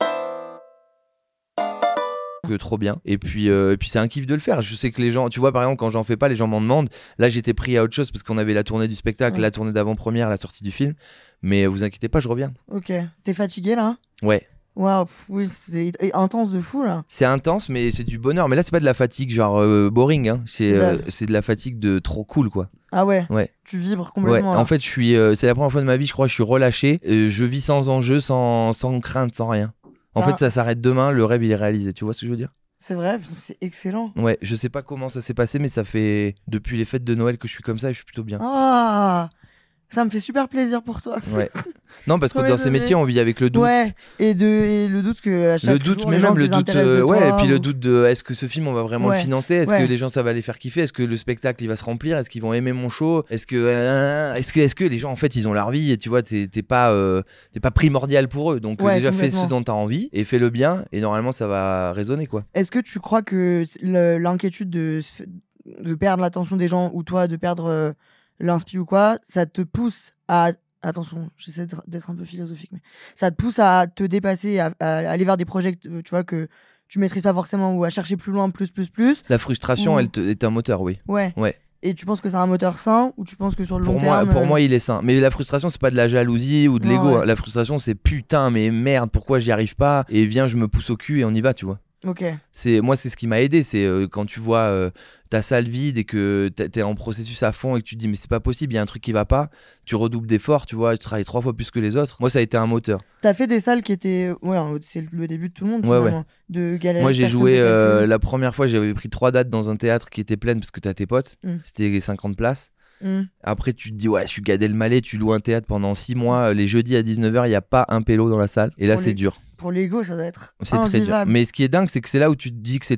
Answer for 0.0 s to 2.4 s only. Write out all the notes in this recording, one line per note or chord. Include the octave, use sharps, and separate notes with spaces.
E3 B3 D4 C5 E5
G#3 B3 D4 F5
D5 F5
B4 D5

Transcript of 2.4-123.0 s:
Donc euh, trop bien. Et puis, euh, et puis c'est un kiff de le faire. Je sais que les gens, tu vois, par exemple, quand j'en fais pas, les gens m'en demandent. Là, j'étais pris à autre chose parce qu'on avait la tournée du spectacle, Ouais. la tournée d'avant-première, la sortie du film. Mais vous inquiétez pas, je reviens. Ok. T'es fatigué là? Ouais. Waouh, oui, c'est intense de fou là. C'est intense, mais c'est du bonheur. Mais là, c'est pas de la fatigue, genre euh, boring. Hein. C'est C'est de la- euh, c'est de la fatigue de trop cool, quoi. Ah ouais? Ouais. Tu vibres Ouais. complètement. là. En fait, je suis. euh, c'est la première fois de ma vie, je crois, je suis relâché. Je vis sans enjeu, sans, sans crainte, sans rien. En Ah. fait, ça s'arrête demain. Le rêve, il est réalisé. Tu vois ce que je veux dire? C'est vrai, c'est excellent. Ouais. Je sais pas comment ça s'est passé, mais ça fait depuis les fêtes de Noël que je suis comme ça et je suis plutôt bien. Ah, ça me fait super plaisir pour toi. Ouais. Non, parce que Ouais, dans ces métiers, on vit avec le doute. Ouais. Et de et le doute que à chaque Le doute, jour, mais les même le doute, euh, ouais, et puis le ou- doute de est-ce que ce film on va vraiment Ouais. le financer, est-ce Ouais. que les gens ça va les faire kiffer, est-ce que le spectacle il va se remplir, est-ce qu'ils vont aimer mon show, est-ce que, euh, est-ce que, est-ce que les gens en fait ils ont leur vie? Et tu vois t'es pas, euh, t'es pas primordial pour eux, donc euh, déjà fais ce dont t'as envie et fais le bien et normalement ça va résonner quoi. Est-ce que tu crois que l'inquiétude de de perdre l'attention des gens ou toi de perdre euh, l'inspi ou quoi, ça te pousse à attention, j'essaie d'être- un peu philosophique, mais ça te pousse à te dépasser, à, à aller vers des projets, que, tu vois que tu maîtrises pas forcément ou à chercher plus loin, plus, plus, plus. La frustration Ou- elle te- est un moteur, oui. Ouais. Ouais. Et tu penses que c'est un moteur sain ou tu penses que sur le Pour long moi, terme pour euh, moi, il est sain. Mais la frustration, c'est pas de la jalousie ou de l'ego. ouais. hein. La frustration, c'est putain, mais merde, pourquoi j'y arrive pas Et viens, je me pousse au cul et on y va, tu vois. C'est moi c'est ce qui m'a aidé c'est euh, quand tu vois euh, ta salle vide et que t'es en processus à fond et que tu te dis mais c'est pas possible il y a un truc qui va pas tu redoubles d'efforts tu vois tu travailles trois fois plus que les autres moi ça a été un moteur T'as fait des salles qui étaient. Ouais, c'est le début de tout le monde. Ouais, De galérer. moi j'ai joué euh, la première fois j'avais pris trois dates dans un théâtre qui était plein parce que t'as tes potes Mm. c'était les 50 places Hmm. après tu te dis ouais je suis Gad Elmaleh tu loues un théâtre pendant six mois les jeudis à 19h il y a pas un pélo dans la salle et là c'est les- dur Pour l'ego, ça doit être. C'est très dur. Mais ce qui est dingue, c'est que c'est là où tu te dis que c'est